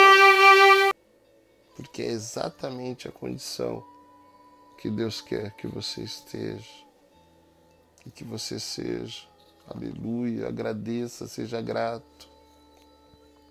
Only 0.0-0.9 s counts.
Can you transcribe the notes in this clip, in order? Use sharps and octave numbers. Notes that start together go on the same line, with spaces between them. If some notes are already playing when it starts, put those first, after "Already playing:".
Already playing: G4
G4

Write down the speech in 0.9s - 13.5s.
porque é exatamente a condição que Deus quer que você esteja e que você seja. Aleluia, agradeça, seja grato.